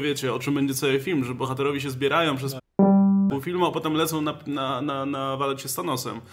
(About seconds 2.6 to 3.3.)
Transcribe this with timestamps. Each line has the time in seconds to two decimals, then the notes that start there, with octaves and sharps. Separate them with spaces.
2.79 G3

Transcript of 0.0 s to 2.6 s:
wiecie, o czym będzie cały film, że bohaterowie się zbierają przez tak.